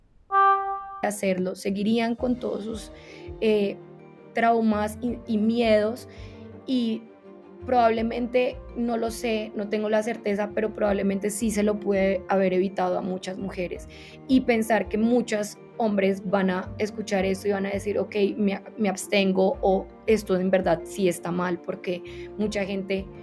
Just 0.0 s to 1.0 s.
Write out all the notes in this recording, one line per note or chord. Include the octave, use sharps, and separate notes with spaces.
G4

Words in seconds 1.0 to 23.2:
hacerlo, seguirían con todos sus eh, traumas y, miedos y probablemente, no lo sé, no tengo la certeza, pero probablemente sí se lo puede haber evitado a muchas mujeres. Y pensar que muchos hombres van a escuchar esto y van a decir, ok, me, me, abstengo o esto en verdad sí está mal, porque mucha gente